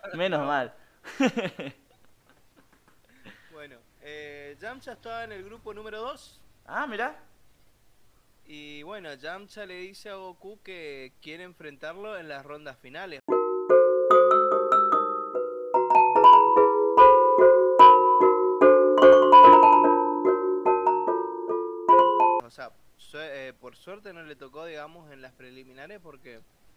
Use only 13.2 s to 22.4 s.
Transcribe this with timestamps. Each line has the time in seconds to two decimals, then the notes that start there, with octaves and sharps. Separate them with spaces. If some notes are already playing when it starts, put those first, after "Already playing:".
13.28 D#4 F#4 A#4
13.69 F#4 A4 C5
14.10 F#4 A4 C5 D#6
14.31 E6
14.52 D#4 G4 A#4 C#5 D#6
14.72 E6
14.92 D#4 G4 A#4 C#5 D#6
15.34 F#4 B4
15.74 F#4 B4 A#5
15.90 A#5
15.95 A5
16.15 E4 G#4 B4 A#5
16.24 B5
16.33 A#5
16.56 E4 G#4 B4
16.97 F#4 A4 C5 B5
17.38 F#4 A4 C5
17.79 D#4 F#4 A#4 B5
18.20 D#4 F#4 A#4
18.61 D4 F#4 A4 C5
18.98 C6
19.02 D4 F#4 A4 C5 C#6
19.12 C#6
19.22 C6
19.32 B5
19.43 D4 F4 A#4 C#5 B5
19.53 A#5
19.63 A5
19.73 A#5
19.84 D4 F4 A#4 C#5
20.25 F#4 A#4 C#5
20.66 F#4 A#4 C#5 A5
20.87 A#5
21.07 F4 A4 C#5
21.48 F4 A4 C#5
21.89 F4 G#4 C5 B5
21.99 C6
22.20 A5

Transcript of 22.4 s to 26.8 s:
O sea, su- eh, por suerte no le tocó, digamos, en las preliminares porque